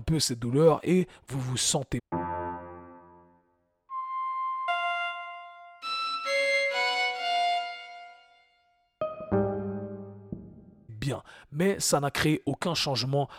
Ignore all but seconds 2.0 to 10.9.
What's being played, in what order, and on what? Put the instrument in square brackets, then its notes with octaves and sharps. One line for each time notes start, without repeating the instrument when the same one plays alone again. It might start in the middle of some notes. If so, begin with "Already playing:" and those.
[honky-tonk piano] F2
[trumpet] C6
[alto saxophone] F5
[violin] E6
C#5 C7
B4 F#5
F5
[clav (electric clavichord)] D#5
G#2 G3